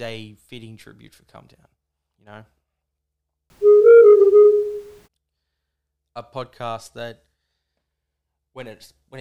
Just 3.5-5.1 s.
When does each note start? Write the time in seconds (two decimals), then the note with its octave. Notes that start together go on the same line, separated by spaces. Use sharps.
3.62 G#4
3.83 A#4
4.03 G#4
4.17 G4
4.32 G#4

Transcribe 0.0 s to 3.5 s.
a fitting tribute for Cumtown. You know,